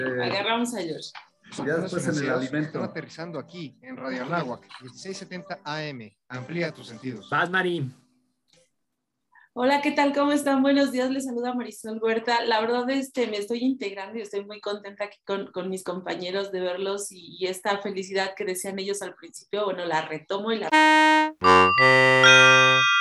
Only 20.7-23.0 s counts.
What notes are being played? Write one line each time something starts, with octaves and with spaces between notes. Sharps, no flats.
D#4
F#2 D6
C3 B6
F6 G6 D#7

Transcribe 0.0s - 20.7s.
agarramos a George. Ya después en el alimento. Están aterrizando aquí, en Radio Anáhuac, 1670 AM. Amplía tus sentidos. Vas, Mari. Hola, ¿qué tal? ¿Cómo están? Buenos días, les saluda Marisol Huerta. La verdad, este, me estoy integrando y estoy muy contenta aquí con, mis compañeros de verlos y, y, esta felicidad que decían ellos al principio, bueno, la retomo y la